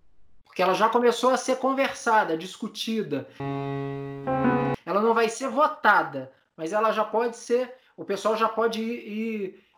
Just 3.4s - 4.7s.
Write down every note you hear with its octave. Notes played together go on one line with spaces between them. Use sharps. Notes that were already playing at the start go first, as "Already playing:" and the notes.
Already playing: C#3
C#3 C4
B3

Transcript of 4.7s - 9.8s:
Ela não vai ser votada, mas ela já pode ser, o pessoal já pode ir,